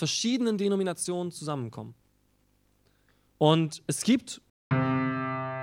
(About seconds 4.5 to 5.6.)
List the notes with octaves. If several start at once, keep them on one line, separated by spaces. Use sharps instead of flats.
C3